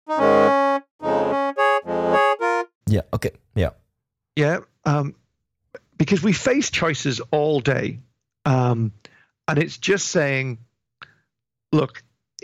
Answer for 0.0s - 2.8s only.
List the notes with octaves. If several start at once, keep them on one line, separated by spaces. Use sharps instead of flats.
D#4
G#2 D#3 G#3 C#4
F2 C#3 F3 G#3 D#4
C#4
G#4 C#5
F2 F3 G#3
G#4 C#5
F4 A#4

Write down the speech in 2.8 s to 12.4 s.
Yeah. Okay. Yeah. Yeah. Um, because we face choices all day. Um, and it's just saying, look,